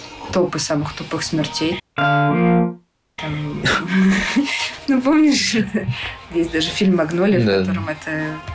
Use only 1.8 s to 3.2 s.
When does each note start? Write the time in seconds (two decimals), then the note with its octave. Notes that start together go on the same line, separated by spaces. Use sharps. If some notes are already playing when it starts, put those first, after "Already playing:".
1.98 D3 F5
2.31 F3 A#3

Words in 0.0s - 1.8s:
топы самых тупых смертей.